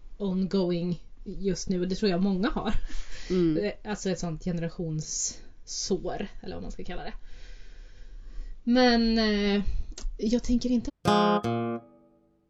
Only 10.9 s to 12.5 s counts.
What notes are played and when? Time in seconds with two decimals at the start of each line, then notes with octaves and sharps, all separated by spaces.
11.05 F3 G#3
11.44 A#2